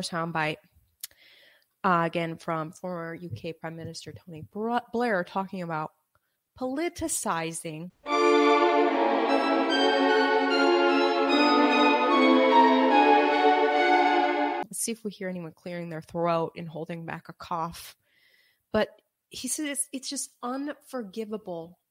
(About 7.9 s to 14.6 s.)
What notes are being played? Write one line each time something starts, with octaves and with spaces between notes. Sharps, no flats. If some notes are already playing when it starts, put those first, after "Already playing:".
D4 F4 A4 D6
A#3 C#4 E4 G4
E6
C#4 F#4 A4 G6
F#6
C#4 F4 A4 F6
E6
B3 D4 F4 A4 D#6
D#6
C4 E4 A4 C#6
A#5
D4 F#4 A4 G#5
F#5
D4 F4 G#4 F#5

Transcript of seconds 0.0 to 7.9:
soundbite. Uh, again, from former UK Prime Minister Tony Blair talking about politicizing.